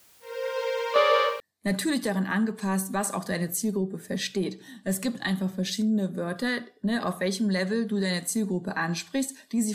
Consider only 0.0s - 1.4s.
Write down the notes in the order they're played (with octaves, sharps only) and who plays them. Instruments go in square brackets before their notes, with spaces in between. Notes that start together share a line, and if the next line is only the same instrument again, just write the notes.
[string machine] A#4 C5
[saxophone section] G#4 C#5 D5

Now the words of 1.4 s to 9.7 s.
natürlich daran angepasst, was auch deine Zielgruppe versteht. Es gibt einfach verschiedene Wörter, ne, auf welchem Level du deine Zielgruppe ansprichst, die sie